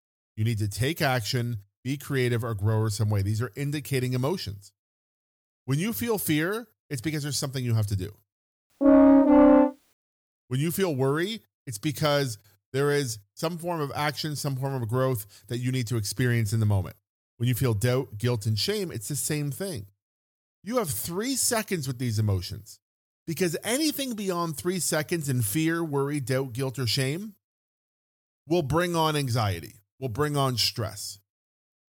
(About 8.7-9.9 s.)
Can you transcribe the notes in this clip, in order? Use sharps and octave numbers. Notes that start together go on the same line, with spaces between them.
C#4 D#4
C4 D4